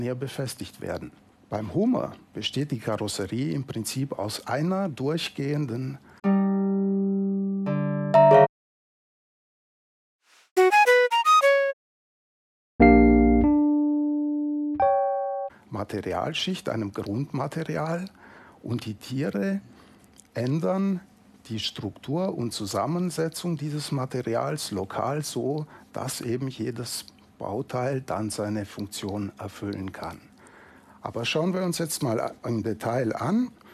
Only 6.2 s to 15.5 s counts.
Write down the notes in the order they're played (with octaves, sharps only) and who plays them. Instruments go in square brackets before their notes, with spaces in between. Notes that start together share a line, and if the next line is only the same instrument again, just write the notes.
[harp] G3 D#4
D3
[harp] D3 [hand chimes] E5 A#5
[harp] D#3 A#5 [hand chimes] G#4 C#5 F5
[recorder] F#4
G#5
B4
A#5
D#6
C#5
[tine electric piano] A#1 A#3 D4 G4 F5 C7
D4
C#5 G5